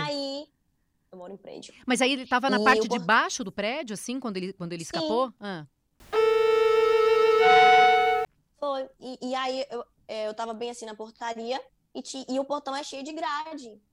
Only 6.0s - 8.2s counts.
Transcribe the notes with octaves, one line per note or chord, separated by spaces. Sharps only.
A4 A#4
F#5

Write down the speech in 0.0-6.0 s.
E aí eu moro em prédio. Mas aí ele estava na e parte de baixo do prédio, assim, quando ele, quando ele escapou? Ah.